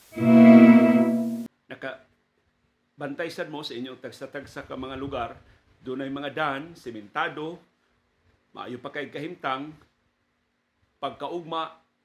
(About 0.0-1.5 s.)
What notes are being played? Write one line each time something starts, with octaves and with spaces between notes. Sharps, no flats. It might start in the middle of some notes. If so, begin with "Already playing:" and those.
B2 A#3 E4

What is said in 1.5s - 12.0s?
naka bantay sad mo sa inyong tagsa-tagsa ka mga lugar, dunay mga dan, sementado, maayo pa kay kahimtang, pagkaugma,